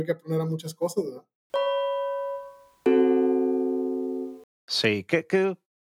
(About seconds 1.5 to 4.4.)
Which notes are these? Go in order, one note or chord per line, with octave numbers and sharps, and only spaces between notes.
C#5 B5
C4 F#4 A4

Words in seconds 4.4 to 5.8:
Sí, ¿qué, qué,